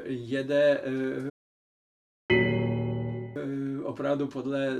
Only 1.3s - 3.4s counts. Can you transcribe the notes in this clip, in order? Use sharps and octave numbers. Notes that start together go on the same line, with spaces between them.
D#1 F#3 B6 C7 D#7 F#7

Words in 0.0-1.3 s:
jede e,